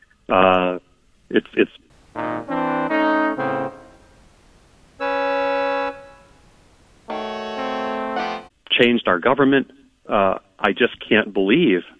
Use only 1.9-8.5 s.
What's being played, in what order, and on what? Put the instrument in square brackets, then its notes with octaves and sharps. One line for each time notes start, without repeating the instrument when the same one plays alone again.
[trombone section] G#1 A#2 D#4
E3 C4 D4
A3 C#4 D#4
A2 C#3 B3 C4
[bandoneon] C#4 B4 C#5 E6
[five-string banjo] D#3 [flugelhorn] A3 [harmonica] F#4 C#5
[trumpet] C4
[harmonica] F3 B3 C5 [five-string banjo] G4 F#5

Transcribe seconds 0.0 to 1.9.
Uh, it's it's